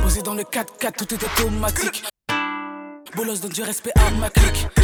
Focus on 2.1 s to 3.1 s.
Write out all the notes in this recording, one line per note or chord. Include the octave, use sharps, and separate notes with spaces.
G3 D4 E4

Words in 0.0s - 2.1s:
Posé dans le 4-4, tout est automatique.